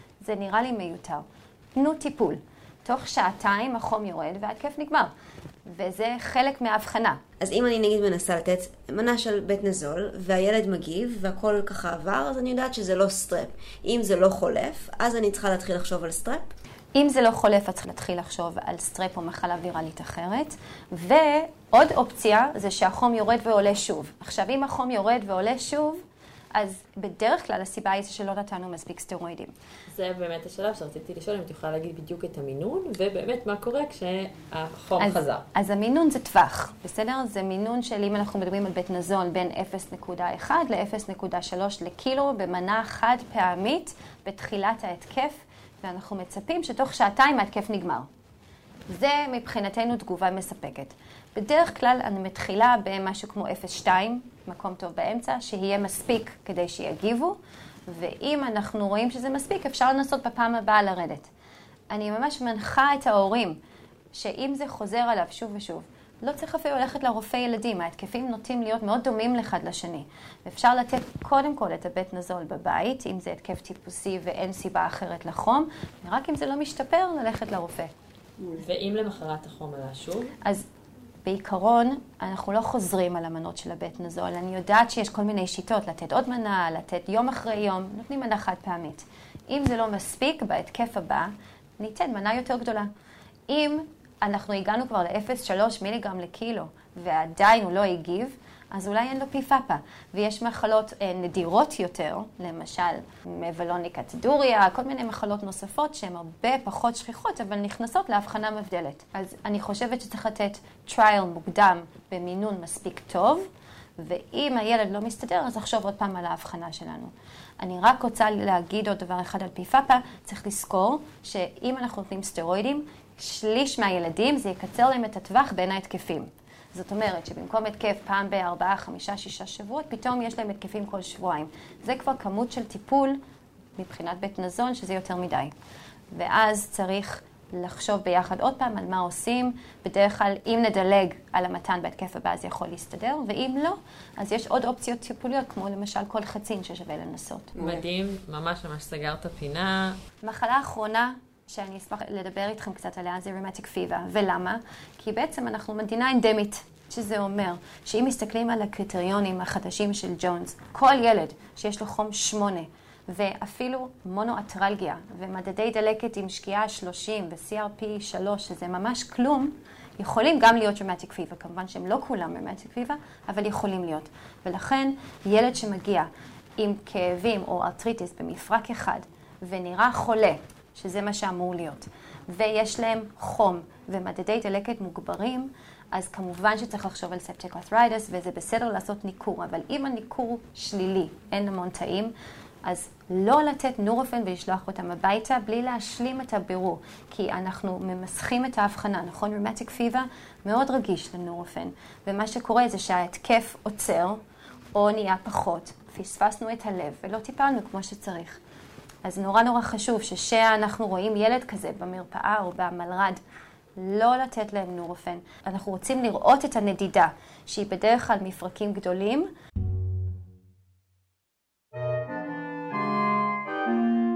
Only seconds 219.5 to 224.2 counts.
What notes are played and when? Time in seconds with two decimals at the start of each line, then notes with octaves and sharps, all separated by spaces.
219.56 F#2
221.73 F#2 B2 A4 A#4 D#5
222.08 F3 B3 D4
222.23 E3 D4
222.71 C#3 G#3 F#4 G4 G#5 C6
223.46 D#4 G4 A4 B4 D5 G5
223.65 A#3 F4